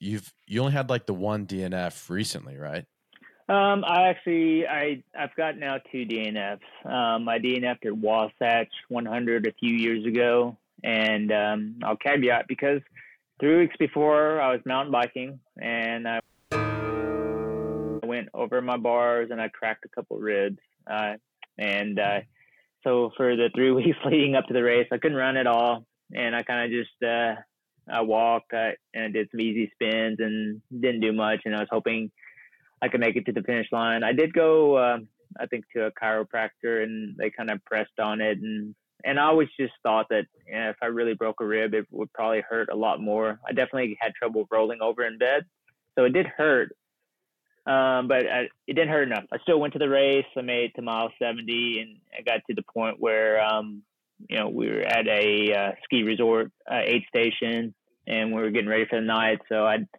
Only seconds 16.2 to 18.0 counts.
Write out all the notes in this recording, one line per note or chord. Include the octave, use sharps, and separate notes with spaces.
D#2 A2 D#3